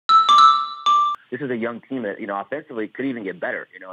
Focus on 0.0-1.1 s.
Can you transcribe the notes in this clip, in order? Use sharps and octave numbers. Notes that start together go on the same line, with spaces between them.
E6
D6
E6
D6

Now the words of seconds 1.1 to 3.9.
this is a young team that, you know, offensively could even get better, you know,